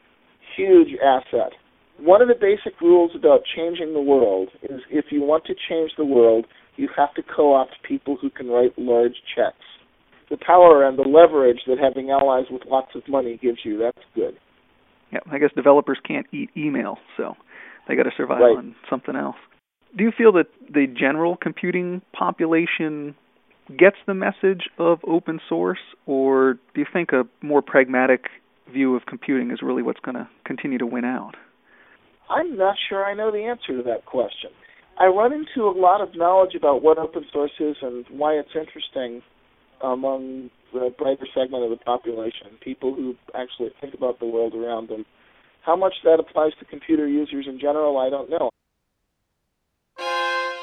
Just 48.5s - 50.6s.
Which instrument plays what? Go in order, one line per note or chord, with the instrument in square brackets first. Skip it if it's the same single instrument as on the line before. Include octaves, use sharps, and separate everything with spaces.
[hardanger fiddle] F4 G#5 [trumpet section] C5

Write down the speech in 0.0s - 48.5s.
Huge asset. One of the basic rules about changing the world is if you want to change the world, you have to co opt people who can write large checks. The power and the leverage that having allies with lots of money gives you, that's good. Yeah, I guess developers can't eat email, so they got to survive right. on something else. Do you feel that the general computing population gets the message of open source, or do you think a more pragmatic view of computing is really what's going to continue to win out? I'm not sure I know the answer to that question. I run into a lot of knowledge about what open source is and why it's interesting among the brighter segment of the population, people who actually think about the world around them. How much that applies to computer users in general, I don't know.